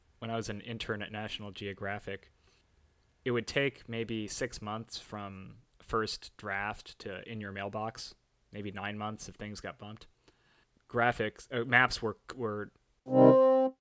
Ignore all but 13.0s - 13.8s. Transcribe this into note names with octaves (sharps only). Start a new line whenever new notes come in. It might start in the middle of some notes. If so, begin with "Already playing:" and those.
C3 D#3 G3 C4